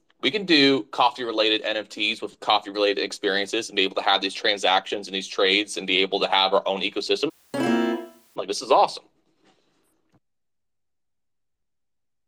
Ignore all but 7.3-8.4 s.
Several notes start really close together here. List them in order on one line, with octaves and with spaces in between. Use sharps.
C#4 C4 E4 F4 A#3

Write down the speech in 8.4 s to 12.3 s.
Like, this is awesome.